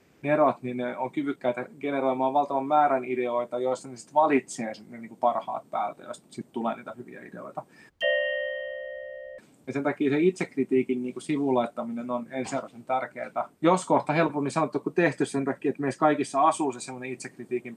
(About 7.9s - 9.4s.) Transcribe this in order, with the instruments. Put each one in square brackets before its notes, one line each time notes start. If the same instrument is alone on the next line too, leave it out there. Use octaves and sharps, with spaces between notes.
[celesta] C5 D5 E5 A#6 F7 G7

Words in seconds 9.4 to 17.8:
Ja sen takia se itsekritiikin niin kuin sivulaittaminen on ensiarvoisen tärkeää. Jos kohta helpommin sanottu kuin tehty sen takia, että meissä kaikissa asuu se sellainen itsekritiikin